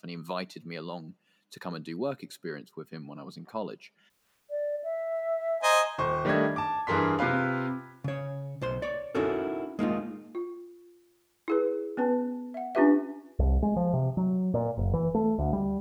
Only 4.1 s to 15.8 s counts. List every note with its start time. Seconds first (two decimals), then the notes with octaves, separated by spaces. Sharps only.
4.50 D5
4.84 E5
5.63 C5 D#5 G#5 A#5
5.98 D#1 C5 C#6
6.25 D#3 G3 A3 D4 D#5 G#6
6.56 A5 D6
6.87 G2 E3 G#4 A#4 C6 B6
7.19 C3 F4 B4 F5
8.04 C#3 C#5
8.62 B1 C5 C6
8.82 C#5 D5
9.15 C#4 D#4 E4 F#4 A4 A#4
9.79 G#3 A#3 D#4 F4
10.35 F4
11.48 E4 G#4 B4
11.97 B3 C#4 B4 A5
12.54 E5 F#5
12.75 C#4 D4 F4 G4 B4 E5
13.39 C2
13.63 G#3
13.76 F3
13.94 C3
14.17 F#3
14.54 A#2
14.77 F#1
14.94 E3
15.15 A3
15.39 D2
15.53 G3